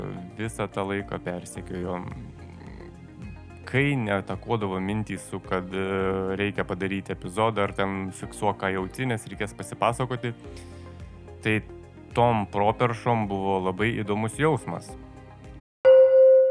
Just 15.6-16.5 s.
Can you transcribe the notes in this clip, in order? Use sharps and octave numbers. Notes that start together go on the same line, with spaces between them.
C5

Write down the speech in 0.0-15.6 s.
visą tą laiką persekiojo kai netakuodavo mintys su, kad e, reikia padaryti epizodą ar ten fiksuok, ką jauti, nes reikės pasipasakoti, tai tom properšom buvo labai įdomus jausmas.